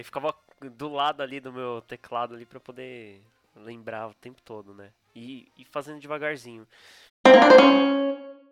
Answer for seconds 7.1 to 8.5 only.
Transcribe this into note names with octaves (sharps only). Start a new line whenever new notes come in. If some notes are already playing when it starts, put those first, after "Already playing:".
C4
A#3
D4
C5
C#4